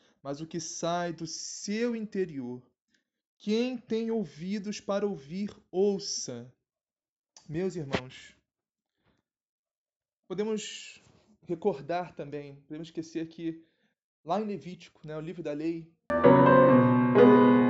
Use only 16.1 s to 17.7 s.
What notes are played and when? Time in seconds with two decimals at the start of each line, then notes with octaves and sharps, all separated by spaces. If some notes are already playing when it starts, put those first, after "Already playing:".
Already playing: E2 D5
16.24 C#3 F#3 B3 C#5
16.46 C5
16.68 B2
17.15 G#3 B3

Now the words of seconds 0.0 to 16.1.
mas o que sai do seu interior. Quem tem ouvidos para ouvir, ouça. Meus irmãos, podemos recordar também, podemos esquecer que lá em Levítico, né, o livro da lei